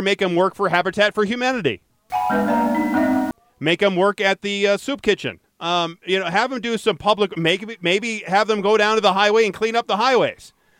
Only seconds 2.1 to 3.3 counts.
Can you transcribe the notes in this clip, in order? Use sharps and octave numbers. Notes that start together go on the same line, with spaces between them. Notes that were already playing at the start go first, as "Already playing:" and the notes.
F#5 G#5 B5
G#3 B3 D4 B4 E5
A#3 D5 A#5
D#4
B3 C4 D#4 D#5 E5